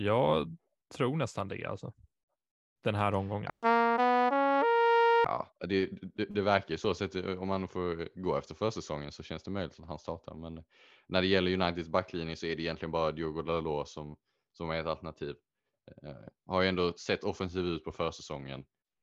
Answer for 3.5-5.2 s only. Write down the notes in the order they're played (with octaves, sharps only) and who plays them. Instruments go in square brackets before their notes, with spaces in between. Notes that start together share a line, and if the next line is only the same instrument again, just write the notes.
[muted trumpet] A#3
B3
C#4
A#4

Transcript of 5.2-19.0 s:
Ja, det, det, det verkar ju så. så om man får gå efter försäsongen så känns det möjligt att han startar. Men när det gäller Uniteds backlinje så är det egentligen bara Diogo Dalot som, som är ett alternativ. Eh, har ju ändå sett offensiv ut på försäsongen.